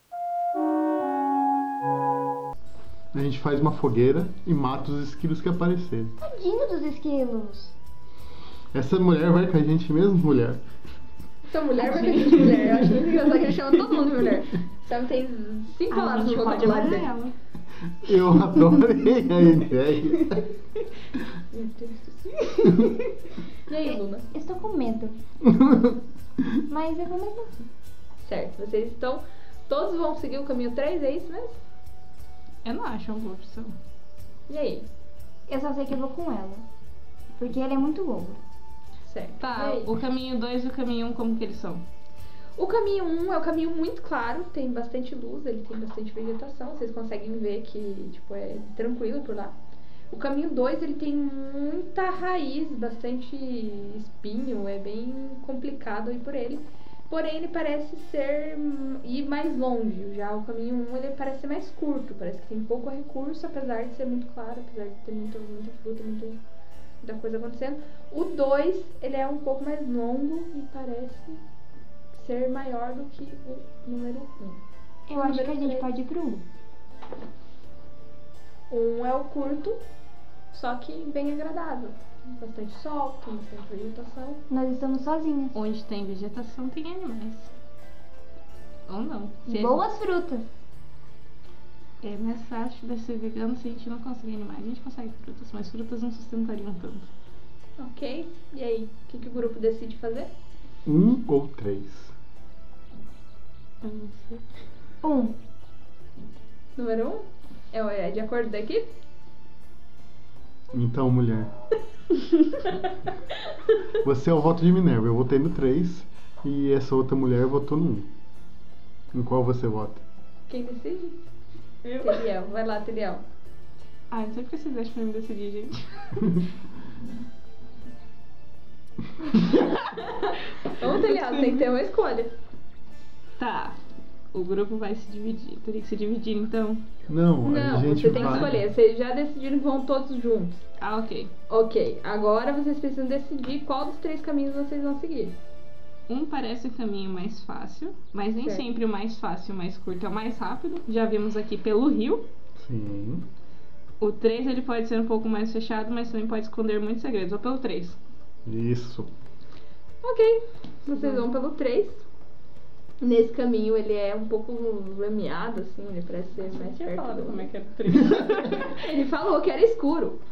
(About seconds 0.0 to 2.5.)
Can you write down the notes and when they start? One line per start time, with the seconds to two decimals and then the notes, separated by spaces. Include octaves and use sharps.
0.12 F5
0.55 D#4 F#4 D5
1.01 C#4 G#5
1.82 C#3 B4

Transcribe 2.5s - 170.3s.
A gente faz uma fogueira e mata os esquilos que aparecerem. Tadinho dos esquilos. Essa mulher vai com a gente mesmo, mulher? Essa mulher vai ter mulher. Eu acho muito engraçado que ele chama todo mundo de mulher. Sabe, tem cinco a palavras gente no vocabulário dele. ela. Eu adorei a ideia. Meu Deus do céu. E aí, Luna? Estou com medo. Mas eu vou mesmo assim. Certo, vocês estão. Todos vão seguir o caminho 3, é isso mesmo? Eu não acho uma boa opção. E aí? Eu só sei que eu vou com ela. Porque ele é muito ogro. Certo. Tá, o caminho 2 e o caminho 1, um, como que eles são? O caminho 1 é um caminho muito claro, tem bastante luz, ele tem bastante vegetação, vocês conseguem ver que tipo, é tranquilo por lá. O caminho 2 ele tem muita raiz, bastante espinho, é bem complicado ir por ele. Porém, ele parece ser hum, ir mais longe. Já o caminho 1 ele parece ser mais curto, parece que tem pouco recurso, apesar de ser muito claro, apesar de ter muita, muita fruta, muito, muita coisa acontecendo. O 2 ele é um pouco mais longo e parece ser maior do que o número 1. Eu acho que a gente pode ir pro 1. Um é o curto, só que bem agradável. Bastante sol, tem bastante vegetação. Nós estamos sozinhas. Onde tem vegetação tem animais. Ou não. Se Boas frutas. É mais fácil de ser vegano se a gente não conseguir animais. A gente consegue frutas, mas frutas não sustentariam tanto. Ok? E aí, o que, que o grupo decide fazer? Um ou três? Eu não sei. Um. Número 1? Um, é, é de acordo da equipe? Então, mulher. Você é o voto de Minerva. Eu votei no 3 e essa outra mulher votou no 1. Em qual você vota? Quem decide? Eu. Teriel. Vai lá, Teriel. Ah, não sei porque vocês acham pra me decidir, gente. Vamos, Teriel, tem que ter uma escolha. Tá. O grupo vai se dividir. Teria que se dividir então. Não, a Não, gente você tem que escolher. Vocês já decidiram que vão todos juntos. Ah, ok. Ok, agora vocês precisam decidir qual dos três caminhos vocês vão seguir. Um parece o caminho mais fácil, mas nem Certo. sempre o mais fácil o mais curto é o mais rápido. Já vimos aqui pelo rio. Sim. O 3 ele pode ser um pouco mais fechado, mas também pode esconder muitos segredos. Ou pelo 3. Isso. Ok, vocês vão pelo 3. Nesse caminho ele é um pouco lameado, assim, ele parece ser mais perto do... como é que é o 3. Ele falou que era escuro.